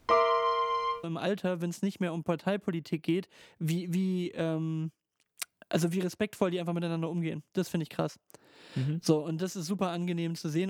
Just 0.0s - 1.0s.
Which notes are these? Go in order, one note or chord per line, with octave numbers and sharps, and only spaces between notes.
A#4 E5 C6 D6